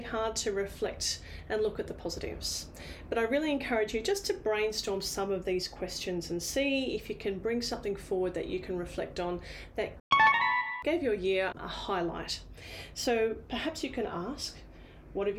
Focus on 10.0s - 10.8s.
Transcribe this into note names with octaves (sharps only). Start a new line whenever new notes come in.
C#6
A5
C#6
A#5
B5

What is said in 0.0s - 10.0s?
hard to reflect and look at the positives. But I really encourage you just to brainstorm some of these questions and see if you can bring something forward that you can reflect on that